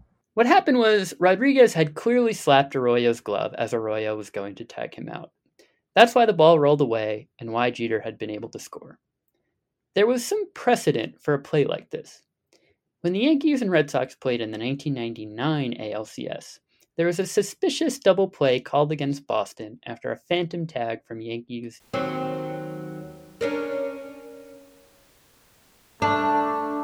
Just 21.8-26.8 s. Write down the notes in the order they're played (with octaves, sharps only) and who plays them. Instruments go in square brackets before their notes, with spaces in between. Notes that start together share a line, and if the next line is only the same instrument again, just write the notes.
[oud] D#2 F#3 C4
C#4 D4 A#4
[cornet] A3 [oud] D4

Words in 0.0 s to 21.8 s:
What happened was Rodriguez had clearly slapped Arroyo's glove as Arroyo was going to tag him out. That's why the ball rolled away and why Jeter had been able to score. There was some precedent for a play like this. When the Yankees and Red Sox played in the 1999 ALCS, there was a suspicious double play called against Boston after a phantom tag from Yankees